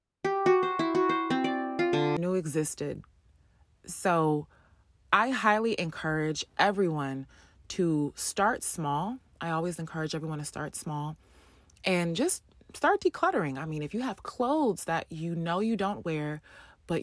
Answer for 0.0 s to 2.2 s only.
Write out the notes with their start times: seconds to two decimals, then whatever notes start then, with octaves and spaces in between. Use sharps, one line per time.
0.24 G4
0.46 F#4
0.63 C5
0.79 E4
0.95 F#4
1.09 C5
1.30 C4
1.44 D5
1.79 F4
1.93 D3